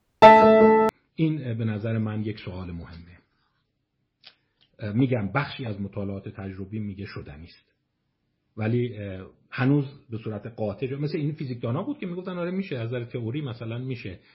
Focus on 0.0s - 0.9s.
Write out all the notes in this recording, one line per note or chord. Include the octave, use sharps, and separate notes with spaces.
A3 E5 A5
A3
A3